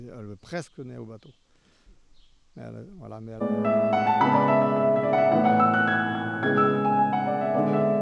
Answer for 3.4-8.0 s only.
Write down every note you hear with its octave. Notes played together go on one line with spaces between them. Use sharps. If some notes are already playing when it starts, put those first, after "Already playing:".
Already playing: A2 G#3 B3 D5
E5
F#5
A5
C#3 G#3 B3 B5
D5
E5
E5
E5
E5
D5
F#5
E5
A2 E3 B3 F#5
F#5
E6
F#6
G#6
G#6
C#3 G#3 B3 G#6
E6
G#5
G#5
F#5
D5
E5
D3 G#3 B3 D5
E5